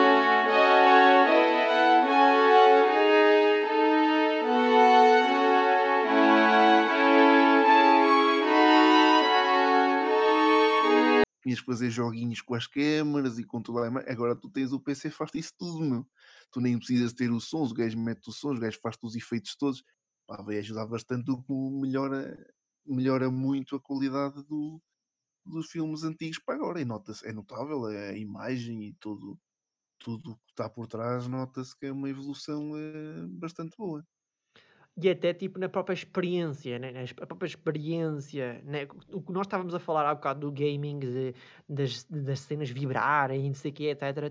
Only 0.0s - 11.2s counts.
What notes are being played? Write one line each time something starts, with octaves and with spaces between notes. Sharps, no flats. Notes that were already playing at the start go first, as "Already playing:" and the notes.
Already playing: A3 C#4 F#4 A4
C#4 F#4 A4 D#5
C#5
B3 E4 A4 D#5
F#5
C#4 F#4 A4 G#5
F#5
D#4 G#4
D#4 A4
B3 F#4 A4 F#5
C#4 F#4 A4
A3 C#4 E4 F#5
C#4 E4 A4
C#4 E4 G#4 A5
C#6
D#4 F#4 A4 B5
C#4 F#4 A4
D#4 A4 C#6
B3 D#4 G#4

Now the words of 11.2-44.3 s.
tinhas que fazer joguinhos com as câmaras e controlar. a ima- Agora tu tens o PC, faz isso tudo, meu. Tu nem precisas ter os sons, o gajo mete os sons, o gajo faz os efeitos todos. Pá, vai ajudar bastante, melhora, melhora muito a qualidade do, dos filmes antigos para agora. E nota-se, é notável a imagem e tudo, tudo o que está por trás, nota-se que é uma evolução eh, bastante boa. E até tipo na própria experiência, né? na própria experiência, né? o que nós estávamos a falar há bocado do gaming, de- das, das cenas vibrarem, não sei o quê, etc.